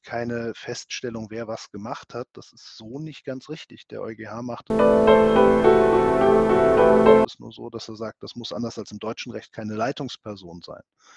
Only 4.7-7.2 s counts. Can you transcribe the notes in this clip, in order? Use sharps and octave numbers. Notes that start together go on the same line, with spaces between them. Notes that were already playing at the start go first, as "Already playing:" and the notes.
Already playing: C3 E3 A3
B4 D5
A4 C5
G4 B4
F#4 A4
F#4
G4
F#4 A4
G4 B4
A4 C5